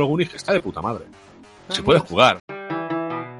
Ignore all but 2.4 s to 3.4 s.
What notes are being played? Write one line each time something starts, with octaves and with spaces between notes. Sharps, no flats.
G3
E3
E3
B2